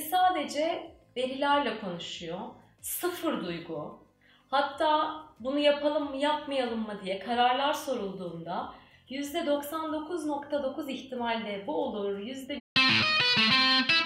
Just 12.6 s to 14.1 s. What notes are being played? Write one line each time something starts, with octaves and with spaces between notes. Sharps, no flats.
C4
A2
D#5
B4
A3
C4
E4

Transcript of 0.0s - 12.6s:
sadece verilerle konuşuyor. Sıfır duygu. Hatta bunu yapalım mı yapmayalım mı diye kararlar sorulduğunda %99.9 ihtimalle bu olur, yüzde